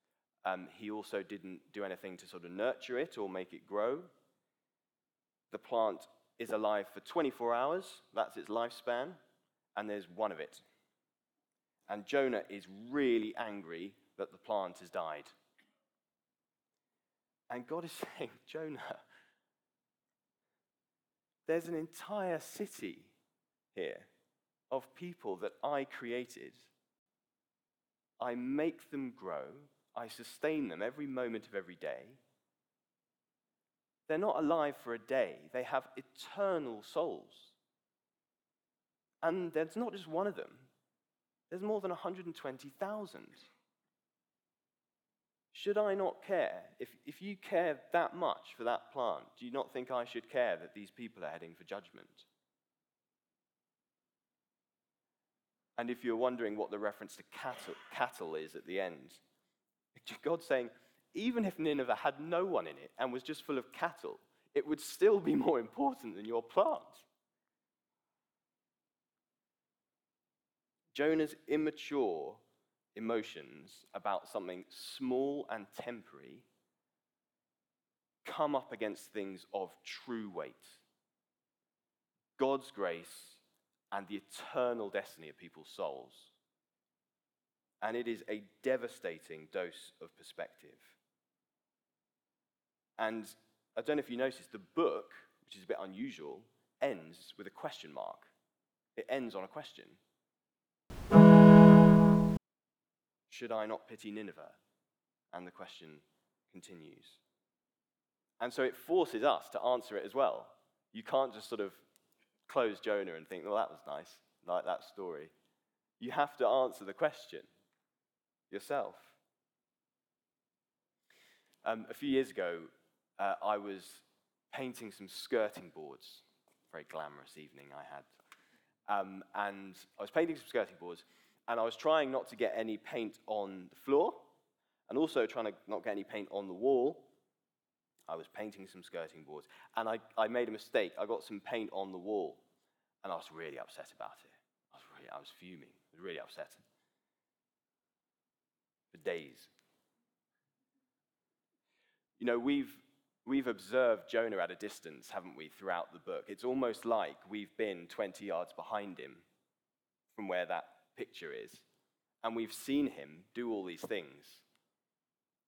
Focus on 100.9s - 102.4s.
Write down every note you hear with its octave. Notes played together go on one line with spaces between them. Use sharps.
E3 G#3